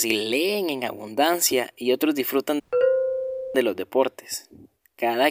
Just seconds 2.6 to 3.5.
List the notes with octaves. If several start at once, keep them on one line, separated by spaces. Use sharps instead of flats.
B4
C5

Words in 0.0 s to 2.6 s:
y leen en abundancia y otros disfrutan